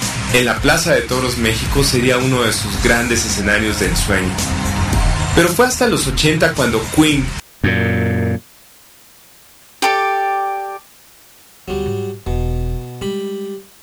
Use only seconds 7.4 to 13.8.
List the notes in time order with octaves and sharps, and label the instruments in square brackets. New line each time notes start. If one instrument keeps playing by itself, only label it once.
[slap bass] F#2 A#2
[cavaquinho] G4 A4 D5
[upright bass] D2 B3 [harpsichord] F#3 G3
[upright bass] G#2
[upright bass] E1 [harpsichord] B2
[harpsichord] G3 B5 [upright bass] G#3